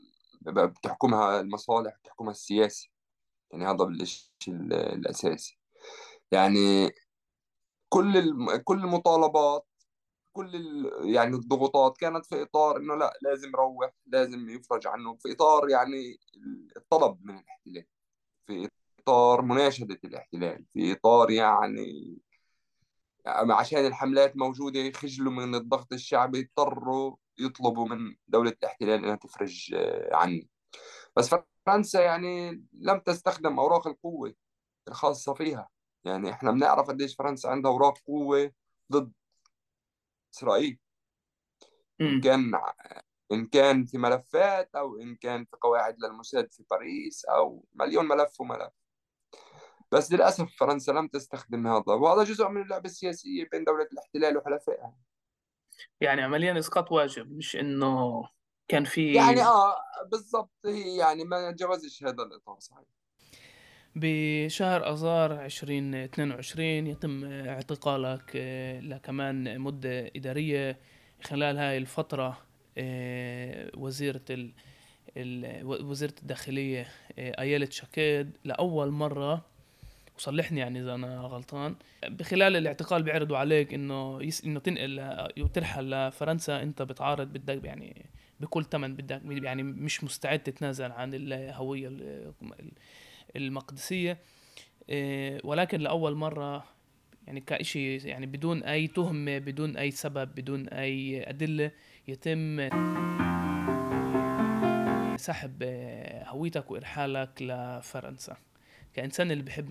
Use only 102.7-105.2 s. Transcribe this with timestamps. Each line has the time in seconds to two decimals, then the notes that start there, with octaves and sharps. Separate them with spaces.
102.71 F3 D#4
102.95 F3
103.19 F2
103.43 D3
103.67 C3
103.91 C2
104.14 C3
104.38 A3
104.62 C3 F4
104.86 C2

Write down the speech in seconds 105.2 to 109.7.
سحب آه، هويتك وإرحالك لفرنسا. كإنسان اللي بحب